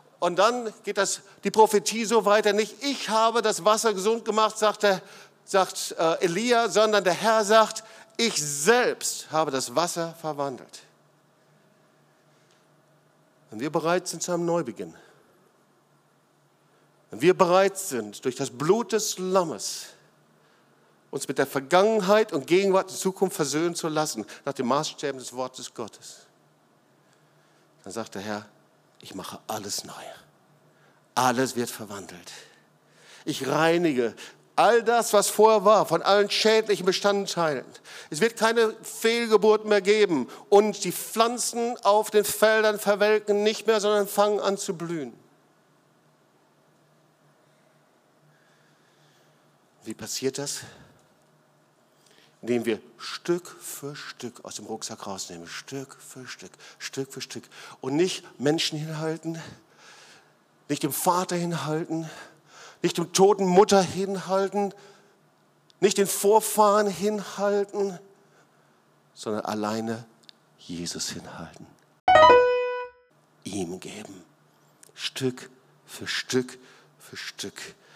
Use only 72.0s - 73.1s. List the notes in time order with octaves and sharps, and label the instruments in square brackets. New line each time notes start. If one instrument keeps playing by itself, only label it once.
[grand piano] F#5
D#5
B5
B4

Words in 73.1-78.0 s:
ihm geben. Stück für Stück für Stück.